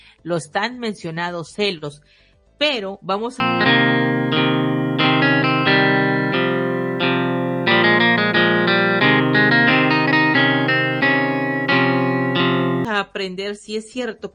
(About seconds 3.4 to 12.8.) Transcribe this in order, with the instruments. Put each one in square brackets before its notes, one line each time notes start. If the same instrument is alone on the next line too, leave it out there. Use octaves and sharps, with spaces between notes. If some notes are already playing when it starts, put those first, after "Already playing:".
Already playing: [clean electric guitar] A#2 F3 C4
G#3
C3 D#3 A#3
C3 D#3
C3 D#3 C4
C#4
C4
C3 D#3 G3
C3 F3
C3 F3
A#2 F3 G3
G#3
A#3
G#3
A#2 F3 G#3
G3
C3 D#3 G#3
G#3
A#3
C3 D#3 C4
D#4
C#4
D#4
C3 D#3 C#4
C4
C3 D#3 C#4
C3 F3 C#4
C3 F3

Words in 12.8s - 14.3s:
a aprender si es cierto